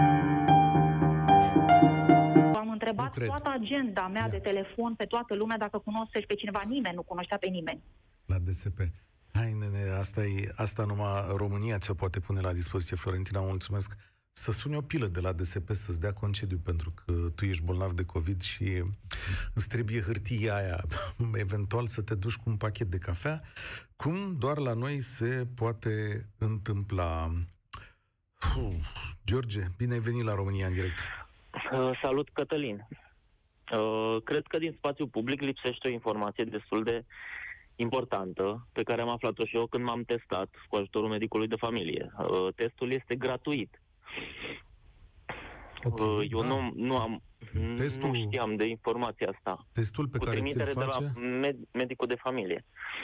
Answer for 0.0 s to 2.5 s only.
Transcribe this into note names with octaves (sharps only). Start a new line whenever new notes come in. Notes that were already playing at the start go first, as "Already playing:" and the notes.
Already playing: D#2 D3 G5
D3
D#2 G5
D#2
D#2
G2 G5
D#3
F5
D#3
D#3 F5
D#3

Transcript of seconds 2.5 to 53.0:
Am întrebat toată agenda mea Ia. de telefon pe toată lumea dacă cunoaște pe cineva. Nimeni nu cunoștea pe nimeni. La DSP. Hai, nene, asta, e, asta numai România ți-o poate pune la dispoziție, Florentina. Mulțumesc să suni o pilă de la DSP să-ți dea concediu pentru că tu ești bolnav de COVID și îți trebuie hârtia aia, eventual să te duci cu un pachet de cafea, cum doar la noi se poate întâmpla. Uf, George, bine ai venit la România în direct. Uh, salut, Cătălin. Uh, cred că din spațiu public lipsește o informație destul de importantă pe care am aflat-o și eu când m-am testat cu ajutorul medicului de familie. Uh, testul este gratuit. Okay, uh, eu da. nu, nu am Testul- nu știam de informația asta. Testul pe cu care ți-l trimitere face... de la med- medicul de familie.